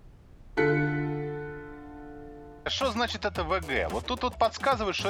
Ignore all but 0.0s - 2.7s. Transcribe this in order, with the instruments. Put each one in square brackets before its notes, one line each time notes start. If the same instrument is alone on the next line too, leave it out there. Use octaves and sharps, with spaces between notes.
[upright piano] D3 F4 A4 F#6 B6 C#7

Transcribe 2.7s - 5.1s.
а что значит это ВГ? Вот тут вот подсказывают, что